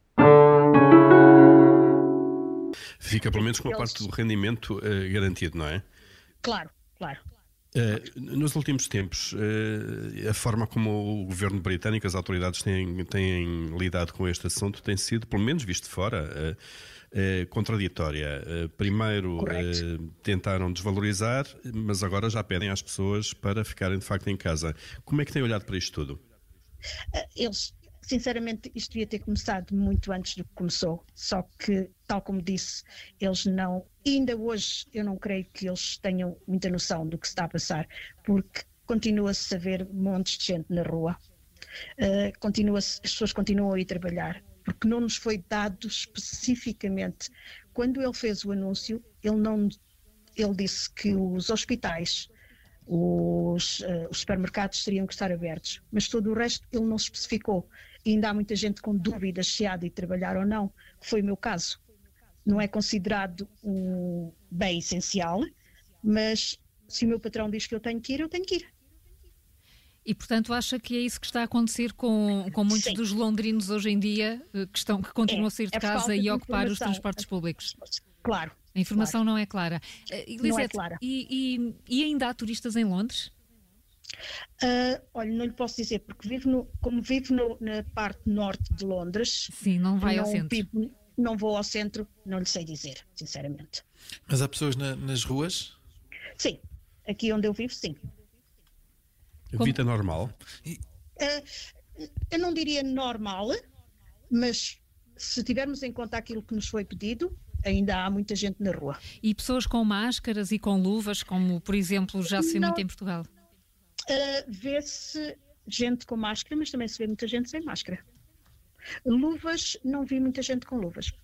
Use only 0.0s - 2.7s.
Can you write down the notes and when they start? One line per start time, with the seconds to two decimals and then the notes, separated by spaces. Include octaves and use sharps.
0.18 D3 D4
0.73 C#3 C#4
0.91 E4
1.10 F#4